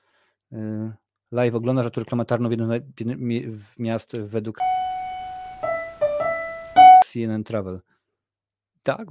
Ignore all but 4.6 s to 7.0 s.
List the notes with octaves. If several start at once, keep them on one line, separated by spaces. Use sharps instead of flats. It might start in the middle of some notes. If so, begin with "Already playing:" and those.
Already playing: F#5
E5
D5
E5
F#5